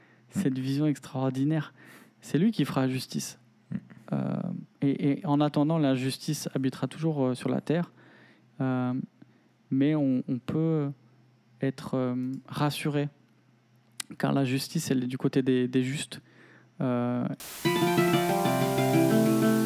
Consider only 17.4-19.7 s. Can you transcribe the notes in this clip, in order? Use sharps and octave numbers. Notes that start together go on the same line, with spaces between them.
F3 B5
A5
F3
G5
F3 E5
E5
F3 D5
G3 C5
C3 D5
G3 F5
C3 F5
E3 G5
A3
E3
A3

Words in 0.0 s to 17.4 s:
cette vision extraordinaire, c'est lui qui fera justice. Et, en attendant, la justice habitera toujours sur la terre, mais on, peut être rassuré, car la justice, elle est du côté des justes euh,